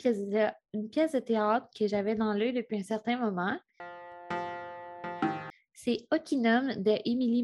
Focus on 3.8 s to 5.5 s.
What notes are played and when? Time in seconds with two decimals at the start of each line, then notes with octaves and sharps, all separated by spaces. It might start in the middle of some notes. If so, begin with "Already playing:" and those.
Already playing: F3
4.30 F3
5.04 F3
5.22 D#3